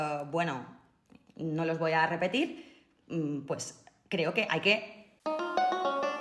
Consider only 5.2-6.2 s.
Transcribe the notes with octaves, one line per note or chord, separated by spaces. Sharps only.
D#4
F4
F#5
F#4
C#4
D4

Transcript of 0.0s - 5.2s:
bueno, no los voy a repetir, mm, pues creo que hay que